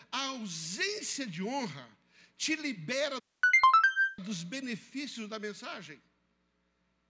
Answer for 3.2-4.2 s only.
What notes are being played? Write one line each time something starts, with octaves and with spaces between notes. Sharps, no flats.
F#6
C7
C6
E6
G6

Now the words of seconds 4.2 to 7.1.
dos benefícios da mensagem.